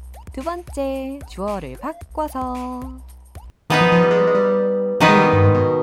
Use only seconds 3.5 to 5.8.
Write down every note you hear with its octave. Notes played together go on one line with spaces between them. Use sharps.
D#3 B3 D#4 B4
F3
F3
G3
G#3
G3
G#3
G3
D#3 F3 B3 D#4 B4
G#3
G3
B2
G2
G#2
B2